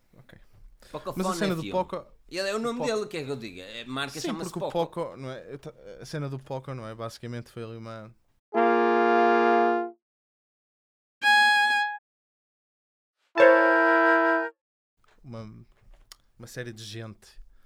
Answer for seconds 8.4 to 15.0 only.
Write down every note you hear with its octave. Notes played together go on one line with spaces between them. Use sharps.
A#3 F4 G#4
G#5
E4 A#4 C5 C#5 G#5 A5 G6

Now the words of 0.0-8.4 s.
Ok. Pocofone Mas a cena é do. Poco. Ele é o nome Poco- dele, que é que eu diga. A marca chama-se porque o Poco. Poco, não é? A cena do Poco, não é? Basicamente foi ali uma.